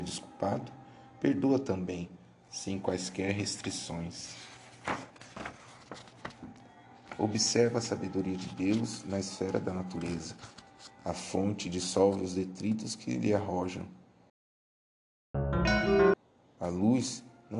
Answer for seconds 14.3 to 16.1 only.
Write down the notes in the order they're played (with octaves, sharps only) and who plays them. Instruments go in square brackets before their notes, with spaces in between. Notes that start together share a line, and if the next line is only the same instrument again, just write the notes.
[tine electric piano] C#2
A#1 F3
[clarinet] G#3 [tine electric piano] E4 F#5
[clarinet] G4
[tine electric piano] F#3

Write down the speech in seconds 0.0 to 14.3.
desculpado, perdoa também, sem quaisquer restrições. Observa a sabedoria de Deus na esfera da natureza. A fonte dissolve os detritos que lhe arrojam.